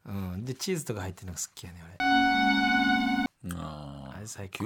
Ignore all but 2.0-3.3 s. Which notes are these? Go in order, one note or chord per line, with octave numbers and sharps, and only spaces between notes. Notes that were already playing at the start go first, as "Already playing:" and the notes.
Already playing: C#4 F#5
A#3
G#3
A#3
C4
A#3